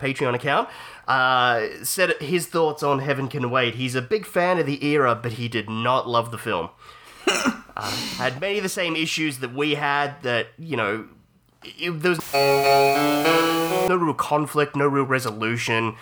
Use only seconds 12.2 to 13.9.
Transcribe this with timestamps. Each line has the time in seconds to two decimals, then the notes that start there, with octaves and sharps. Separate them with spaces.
12.33 C#3
12.63 C#3
12.94 D3
13.24 E3
13.70 F#3